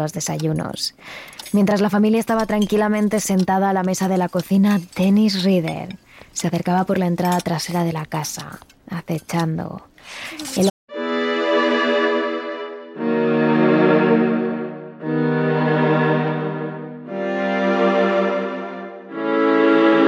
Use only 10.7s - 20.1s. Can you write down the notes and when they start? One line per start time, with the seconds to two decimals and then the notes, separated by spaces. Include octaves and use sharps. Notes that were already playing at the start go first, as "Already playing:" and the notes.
10.92 B3 E4 G#4 B4 D5
12.97 D#3 F#3 A#3
15.03 D#3 G3 B3
17.09 G3 C4 F4 A#4 D5
19.14 E3 A3 C#4 E4 G#4